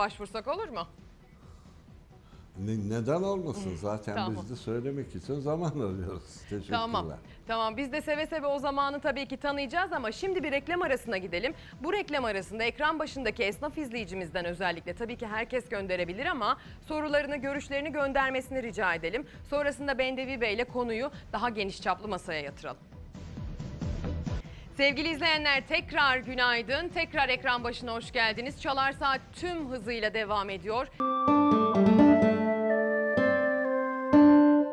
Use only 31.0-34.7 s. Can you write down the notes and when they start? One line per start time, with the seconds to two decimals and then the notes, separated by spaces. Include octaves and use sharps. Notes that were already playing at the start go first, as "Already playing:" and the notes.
Already playing: C4 D6
31.28 D4
31.51 A3
31.74 G3 E5
31.86 A3
31.98 D4
32.22 A3
32.70 D5
33.17 C4
33.65 C5
34.13 D4